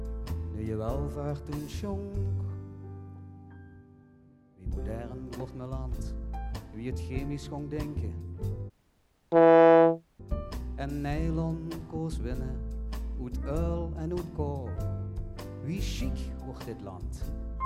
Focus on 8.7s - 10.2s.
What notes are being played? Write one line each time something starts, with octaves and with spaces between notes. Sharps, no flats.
E3